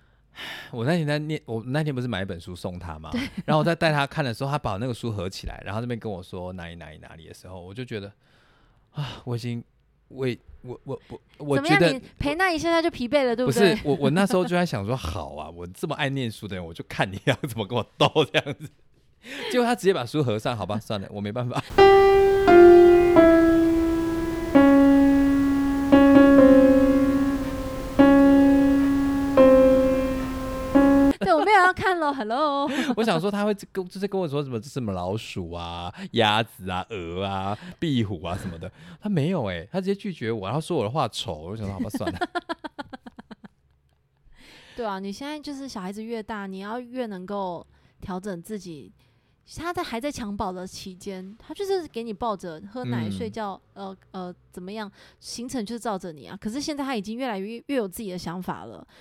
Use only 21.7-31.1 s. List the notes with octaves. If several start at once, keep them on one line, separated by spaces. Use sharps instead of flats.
G4
F4
E4
C#4
C#4
C#4
C4
C#4
C4
C#4